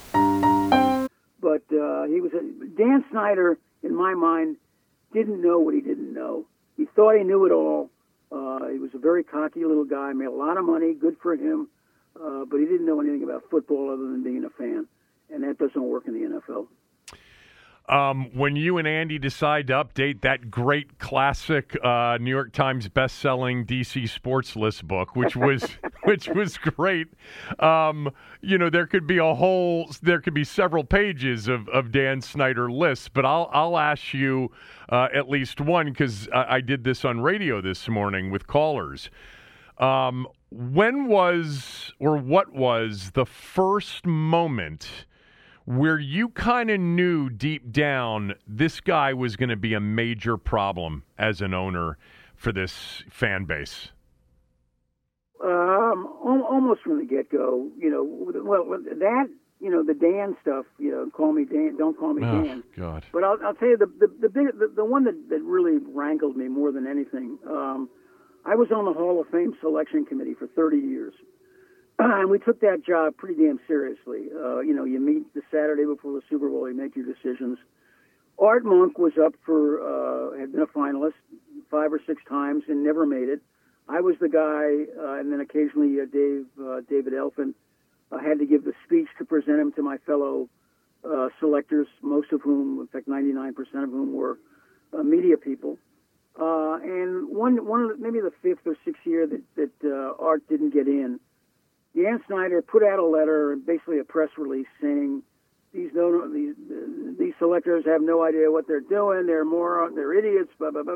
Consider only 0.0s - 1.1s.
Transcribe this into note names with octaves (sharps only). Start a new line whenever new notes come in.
G2 A#5
G2 A#5
C4 G5